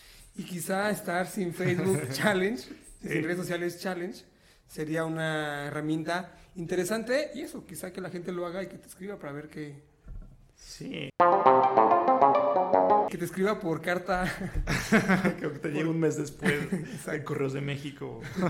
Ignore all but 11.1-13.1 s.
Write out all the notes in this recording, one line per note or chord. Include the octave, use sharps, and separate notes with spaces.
F3
G3
C3
G5
A2
F4
C4
C#3
D5
F#3
F#2
G#3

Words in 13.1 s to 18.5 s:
Que te escriba por carta. que te llegue un mes después. Hay correos de México